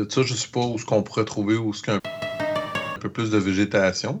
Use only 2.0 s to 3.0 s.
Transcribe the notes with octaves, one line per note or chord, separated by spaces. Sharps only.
E5
E5
D#4
D5
C#5